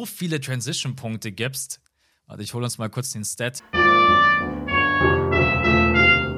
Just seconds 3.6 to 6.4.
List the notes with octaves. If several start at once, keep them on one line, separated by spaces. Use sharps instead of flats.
G#1 G#2 F3 A#3 D5
F#2 D#3 G#3 C4
D2 D3 F#3 B3
G1 F#2 D3 C#5
F2 C3 D#3 G3 A#3
E1 D2 C#3 F#3 E5
E1 E2 C#3 F3 A3 E5
D2 C3 D#3 F5